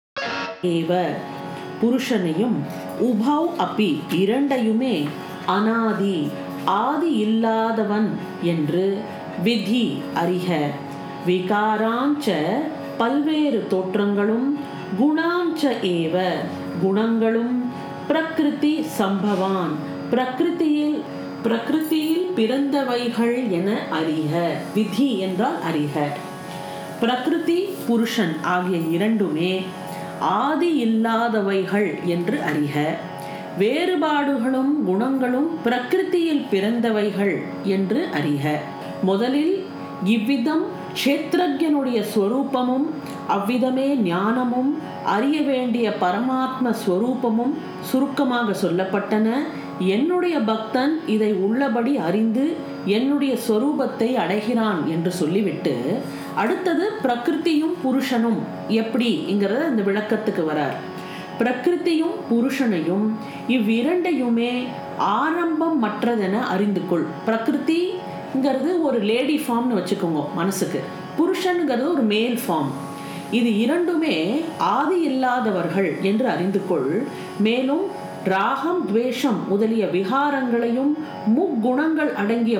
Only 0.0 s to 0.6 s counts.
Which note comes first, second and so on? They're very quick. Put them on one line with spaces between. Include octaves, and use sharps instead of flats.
C#5 F5 A#4 E5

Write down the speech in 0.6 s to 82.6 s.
ஏவ புருஷனையும் உபௌ அப்பி இரண்டையுமே அனாதி ஆதி இல்லாதவன் என்று விதி அறிக. விகாராஞ்ச பல்வேறு தோற்றங்களும் குணாஞ்ச ஏவ குணங்களும் பிரகிருதி சம்பவான். பிரகிருதியில் பிரகிருதியில் பிறந்தவைகள் என அறிக. விதி என்றால் அறிக. பிரகிருதி புருஷன் ஆகிய இரண்டுமே ஆதி இல்லாதவைகள் என்று அறிக. வேறுபாடுகளும் குணங்களும் பிரகிருதியில் பிறந்தவைகள் என்று அறிக. முதலில் இவ்விதம் க்ஷேத்ரஜனுடைய ஸ்வரூபமும் அவ்விதமே ஞானமும் அறிய வேண்டிய பரமாத்ம ஸ்வரூபமும் சுருக்கமாக சொல்லப்பட்டன. என்னுடைய பக்தன் இதை உள்ளபடி அறிந்து என்னுடைய ஸ்வரூபத்தை அடைகிறான் என்று சொல்லிவிட்டு அடுத்தது பிரகிருதியும் புருஷனும் எப்படிங்கிறத இந்த விளக்கத்துக்கு வரார். பிரகிருதியும் புருஷனையும் இவ்விரண்டையுமே ஆரம்பம் மற்றதென அறிந்து கொள் பிரகிருதிங்கிறது ஒரு லேடி ஃபார்ம்னு வச்சுக்கோங்க மனசுக்கு. புருஷனுங்கிறது ஒரு மேல் ஃபார்ம். இது இரண்டுமே ஆதி இல்லாதவர்கள் என்று அறிந்து கொள் மேலும் ராகம் துவேஷம் முதலிய விகாரங்களையும் முக்குணங்கள் அடங்கிய